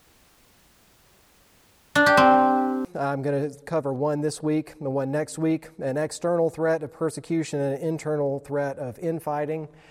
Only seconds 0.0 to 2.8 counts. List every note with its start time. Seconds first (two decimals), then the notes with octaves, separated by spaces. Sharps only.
1.95 D4
2.06 G4
2.17 C4